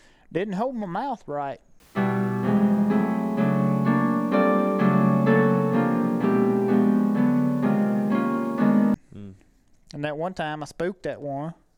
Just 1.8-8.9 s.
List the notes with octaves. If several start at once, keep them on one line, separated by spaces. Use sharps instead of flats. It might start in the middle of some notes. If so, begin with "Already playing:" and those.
B2 G3 B3 E4
F2 C3 E3 G#3
F#3 A3 C4 E4 G#4
C#3 F#3 A3 D4
A#3 D4 F#4
G3 C4 F4 A4 D5
C#3 F#3 A3 D4 F4
F#3 A#3 C#4 F#4 A4
C3 F3 A#3 D4 F4
B2 G#3 C4 E4 G4
F3 G#3 B3 D4 F#4
D3 F#3 B3
C3 D#3 G#3 C4 F4
A#3 C#4 F4
D#3 G#3 B3 D4